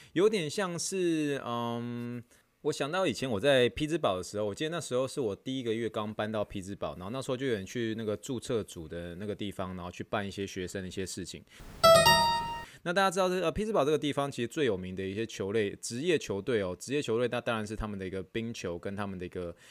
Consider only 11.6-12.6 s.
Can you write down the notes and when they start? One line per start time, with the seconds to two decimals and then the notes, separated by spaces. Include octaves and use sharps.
11.84 E5
11.95 D#5
12.06 A#5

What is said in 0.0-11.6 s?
有点像是，嗯。我想到以前我在匹兹堡的时候，我记得那时候是我第一个月刚搬到匹兹堡，然后那时候就有人去那个注册组的那个地方，然后去办一些学生的一些事情。